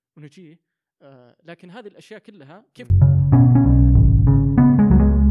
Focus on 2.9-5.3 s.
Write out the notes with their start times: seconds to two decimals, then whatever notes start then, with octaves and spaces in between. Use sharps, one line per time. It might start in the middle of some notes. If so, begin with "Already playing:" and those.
Already playing: F#1
3.01 C#3
3.32 B2 C#4
3.55 C#4
3.64 B1
3.95 G#1
4.27 C#3
4.58 C#3 B3
4.79 G#3
4.90 C#2 F#3
5.00 G#3